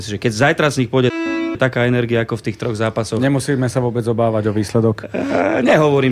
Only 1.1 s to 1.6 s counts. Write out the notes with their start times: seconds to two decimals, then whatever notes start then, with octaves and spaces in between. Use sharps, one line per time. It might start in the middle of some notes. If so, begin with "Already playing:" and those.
Already playing: E4
1.26 C#4